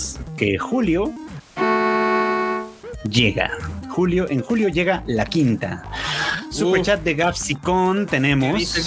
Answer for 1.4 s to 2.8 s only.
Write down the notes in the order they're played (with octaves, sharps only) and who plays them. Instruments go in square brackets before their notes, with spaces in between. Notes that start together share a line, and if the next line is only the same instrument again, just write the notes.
[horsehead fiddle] A3 F#4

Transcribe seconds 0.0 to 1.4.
que julio